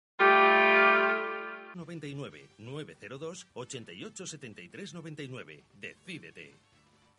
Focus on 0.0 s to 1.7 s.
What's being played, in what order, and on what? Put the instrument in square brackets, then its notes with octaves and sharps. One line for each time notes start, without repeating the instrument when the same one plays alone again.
[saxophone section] G3 A3 F4 G4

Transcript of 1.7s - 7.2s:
99 902 88 73 99. Decídete.